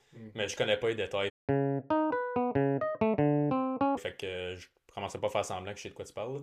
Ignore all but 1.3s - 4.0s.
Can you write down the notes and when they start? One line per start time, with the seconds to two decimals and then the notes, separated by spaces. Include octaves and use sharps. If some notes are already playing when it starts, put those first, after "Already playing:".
1.49 C#3
1.90 D#4
2.12 B4
2.36 B3
2.55 C#3
2.81 D#5
3.01 A3
3.18 D3
3.51 C4
3.81 C#4